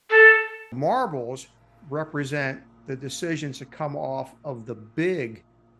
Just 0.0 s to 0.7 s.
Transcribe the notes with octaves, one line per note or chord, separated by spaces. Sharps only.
A4